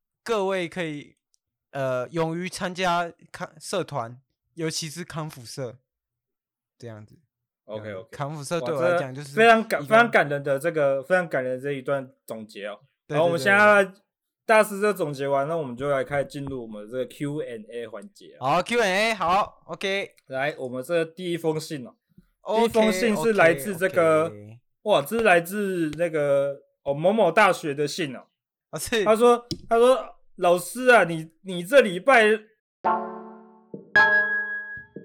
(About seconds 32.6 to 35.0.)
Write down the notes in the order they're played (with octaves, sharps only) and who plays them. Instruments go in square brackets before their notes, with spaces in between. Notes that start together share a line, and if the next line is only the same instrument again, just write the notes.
[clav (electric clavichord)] F#3 A3 F4
[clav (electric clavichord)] G#3 A4 [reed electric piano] G#6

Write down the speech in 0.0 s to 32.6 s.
各位可以。呃，勇于参加康社团，尤其是康复社，这样子。OK OK，康复社对我来讲就是非常感非常感人的这个非常感人的这一段总结哦。然后我们现在 大师这总结完，那我们就来开始进入我们这个 Q&A 环节。好，Q&A 好，OK。来，我们这第一封信哦，第一封信是来自这个哇，这是来自那个哦某某大学的信哦。啊是，他说他说。老师啊，你你这礼拜